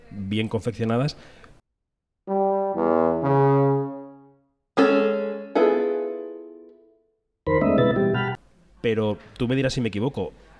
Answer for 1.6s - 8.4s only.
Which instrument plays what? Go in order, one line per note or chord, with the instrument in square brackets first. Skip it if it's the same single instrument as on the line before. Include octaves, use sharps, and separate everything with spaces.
[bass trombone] G3
E2
C#3
[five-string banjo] G#3 C#4 A4
B3 E4 F4 G#4 A4
[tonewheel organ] F2 D#3 A#4 C5 B5
G#3 A3 C4 D4 D#5 E5
B2 E3 B4 E5 A6
B2 G3 G4
F#5 G5 A5 B5 F6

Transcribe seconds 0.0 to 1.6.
bien confeccionadas,